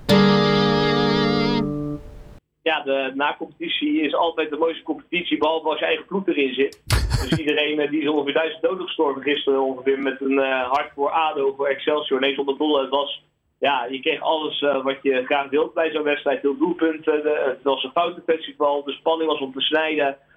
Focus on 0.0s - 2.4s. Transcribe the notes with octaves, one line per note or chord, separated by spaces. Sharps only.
D3 G3 A#3 G#4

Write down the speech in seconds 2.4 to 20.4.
Ja, de na-competitie is altijd de mooiste competitie, behalve als je eigen ploeg erin zit. dus iedereen die is ongeveer duizend doden gestorven gisteren ongeveer met een hart voor ADO, voor Excelsior. Nee, zonder doel. Het was ja, je kreeg alles uh, wat je graag wilt bij zo'n wedstrijd. Veel doelpunten, de, het was een foutenfestival, de spanning was om te snijden.